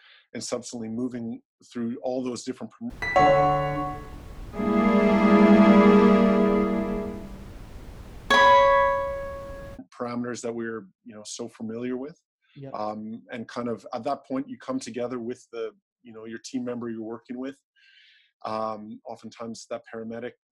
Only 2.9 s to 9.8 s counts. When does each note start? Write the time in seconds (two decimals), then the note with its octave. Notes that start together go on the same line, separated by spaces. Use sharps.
3.02 B6
3.16 D3 C#5 F#5
4.55 G3 G#3 A#3 D4 E4 G#4
8.30 C#5 B5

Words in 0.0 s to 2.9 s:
and subsequently moving through all those different